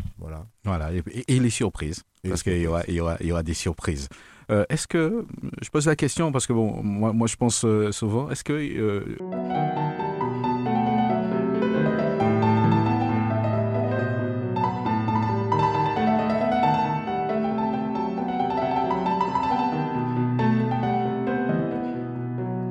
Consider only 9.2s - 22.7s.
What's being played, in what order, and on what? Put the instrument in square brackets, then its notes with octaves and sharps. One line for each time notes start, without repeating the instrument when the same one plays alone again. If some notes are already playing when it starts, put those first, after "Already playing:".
Already playing: [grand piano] F#3
B3 E5
F#5
D#3 G5
D#3 A5
G3 A5
B2 B5
B2 A5
A3 F#5
G5
A3 F#5
F#5
F#3 E5
C3
A3
B4
D#3 C5
D#5
G3 E5
A2 G5
A2 A5
A5
E3
A5
B3 A5
G5
A2
G5
A2 E5
D#5
G3 E5
B3 E5
D#5
C5
B2 D#5
B2
F#3
A5
B3 B5
A2 A5
A2 A5
B5
A5
G3
D#3 B5
A5
B5
D#3 A5
A5
A3 F#5
E5
A3 D#5
E5
B3 E5
F#5
D#3 A5
A5
D#3 A5
G3 F#5
A3 E5
G5
C3
A5
C3 G5
F#3 A5
B3 G5
F#5
C3 G5
A5
E5
C3 F#5
A5
G5
F#3
B5
G3 A5
B5
C3
B5
A5
B3 G5
A5
D#3
B2
B2
A3 A5
A3
G5
G3 F#5
C3
B3 C5
E3 D#5
B3
B2
B2
F#3